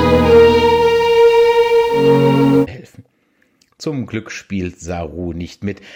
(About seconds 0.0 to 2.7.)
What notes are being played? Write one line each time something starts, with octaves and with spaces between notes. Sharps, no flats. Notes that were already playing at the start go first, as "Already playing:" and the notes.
Already playing: E2 B2 A#3 D#4 G#4 B4
A#4
A#4
C#3 F#3 A#3 C#4 A#4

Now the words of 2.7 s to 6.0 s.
helfen. Zum Glück spielt Saru nicht mit.